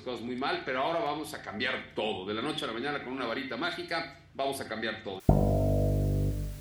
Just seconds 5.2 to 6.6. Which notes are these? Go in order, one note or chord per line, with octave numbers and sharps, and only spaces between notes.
G1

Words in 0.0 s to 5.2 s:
cosas muy mal, pero ahora vamos a cambiar todo. De la noche a la mañana con una varita mágica vamos a cambiar todo.